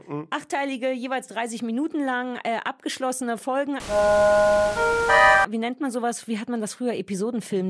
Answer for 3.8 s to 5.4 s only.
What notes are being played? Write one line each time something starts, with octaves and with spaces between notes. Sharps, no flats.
G#3
A#4
D5 D#5 G5 B5